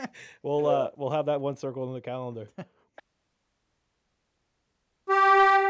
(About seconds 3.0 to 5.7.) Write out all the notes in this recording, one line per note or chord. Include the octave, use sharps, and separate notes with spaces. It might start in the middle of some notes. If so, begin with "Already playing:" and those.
G4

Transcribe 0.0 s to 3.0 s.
we'll uh, we'll have that one circled in the calendar.